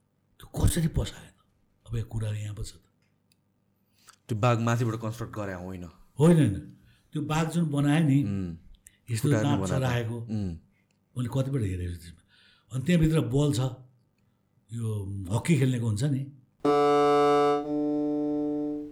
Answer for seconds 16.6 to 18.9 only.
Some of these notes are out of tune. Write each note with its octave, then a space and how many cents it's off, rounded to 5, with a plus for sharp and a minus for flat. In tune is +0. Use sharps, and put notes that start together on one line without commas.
D3 -20
D3 +15